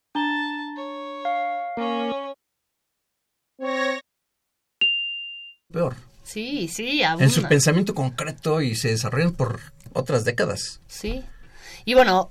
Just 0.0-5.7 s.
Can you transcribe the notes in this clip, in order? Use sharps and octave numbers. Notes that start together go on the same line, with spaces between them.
D4 A5 A#5 G7
C#5
F5
A#3 C#4 C#5
C4 C#5 A#6
F7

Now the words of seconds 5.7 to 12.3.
peor. Sí, sí, En su pensamiento concreto y se desarrollan por otras décadas. Sí. Y bueno,